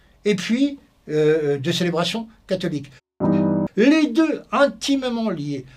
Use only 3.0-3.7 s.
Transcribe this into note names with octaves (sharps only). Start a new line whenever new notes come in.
G2 E3 G3 B3 D#4